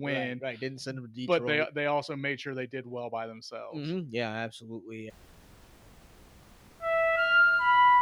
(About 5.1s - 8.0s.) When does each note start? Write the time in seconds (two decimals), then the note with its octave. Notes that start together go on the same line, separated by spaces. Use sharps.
6.83 E5
7.17 F6
7.60 B5